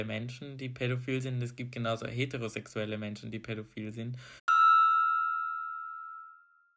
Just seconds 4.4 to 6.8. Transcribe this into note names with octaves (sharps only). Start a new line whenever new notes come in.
E6 F6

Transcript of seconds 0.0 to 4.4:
Menschen, die pädophil sind. Es gibt genauso heterosexuelle Menschen, die pädophil sind.